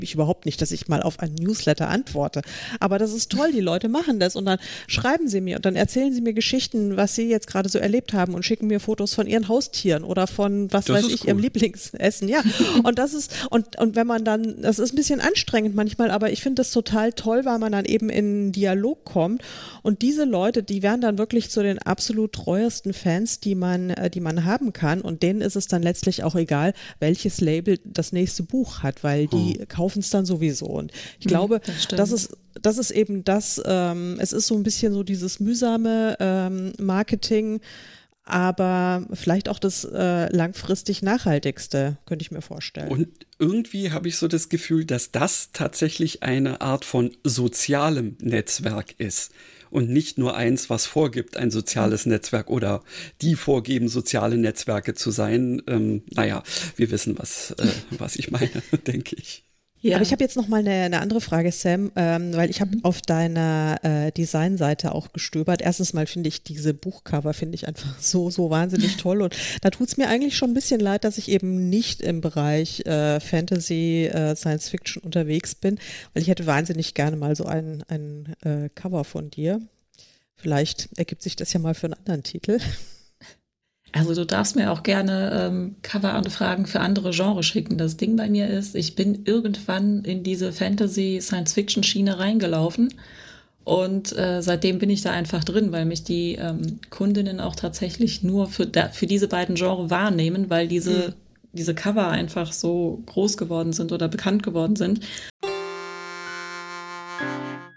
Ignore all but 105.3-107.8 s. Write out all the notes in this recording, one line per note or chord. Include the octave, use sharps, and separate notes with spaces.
F3 G4 D5
F#6
C3 D4 G#6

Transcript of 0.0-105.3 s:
ich überhaupt nicht, dass ich mal auf einen Newsletter antworte. Aber das ist toll, die Leute machen das und dann schreiben sie mir und dann erzählen sie mir Geschichten, was sie jetzt gerade so erlebt haben und schicken mir Fotos von ihren Haustieren oder von, was das weiß ich, cool. ihrem Lieblingsessen. Ja, und das ist, und, und wenn man dann, das ist ein bisschen anstrengend manchmal, aber ich finde das total toll, weil man dann eben in Dialog kommt und diese Leute, die werden dann wirklich zu den absolut treuesten Fans, die man, äh, die man haben kann und denen ist es dann letztlich auch egal, welches Label das nächste Buch hat, weil die hm. kaufen es dann sowieso und ich hm, glaube, das ist, das ist eben das, ähm, es ist so ein bisschen so dieses mühsame ähm, Marketing, aber vielleicht auch das äh, langfristig nachhaltigste, könnte ich mir vorstellen. Und irgendwie habe ich so das Gefühl, dass das tatsächlich eine Art von sozialem Netzwerk ist und nicht nur eins, was vorgibt, ein soziales Netzwerk oder die vorgeben, soziale Netzwerke zu sein. Ähm, naja, wir wissen, was, äh, was ich meine, denke ich. Ja. Aber ich habe jetzt noch mal eine, eine andere Frage, Sam, ähm, weil ich habe mhm. auf deiner äh, Designseite auch gestöbert. Erstens mal finde ich diese Buchcover finde ich einfach so so wahnsinnig toll und da tut's mir eigentlich schon ein bisschen leid, dass ich eben nicht im Bereich äh, Fantasy, äh, Science Fiction unterwegs bin, weil ich hätte wahnsinnig gerne mal so ein ein äh, Cover von dir. Vielleicht ergibt sich das ja mal für einen anderen Titel. Also du darfst mir auch gerne ähm, Cover-Anfragen für andere Genres schicken. Das Ding bei mir ist, ich bin irgendwann in diese Fantasy-Science-Fiction-Schiene reingelaufen und äh, seitdem bin ich da einfach drin, weil mich die ähm, Kundinnen auch tatsächlich nur für, da, für diese beiden Genres wahrnehmen, weil diese, mhm. diese Cover einfach so groß geworden sind oder bekannt geworden sind.